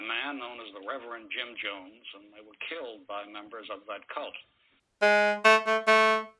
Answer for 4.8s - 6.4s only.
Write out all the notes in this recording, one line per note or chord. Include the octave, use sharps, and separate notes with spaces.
G#3
A3
A3
A3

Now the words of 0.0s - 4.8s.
a man known as the Reverend Jim Jones, and they were killed by members of that cult.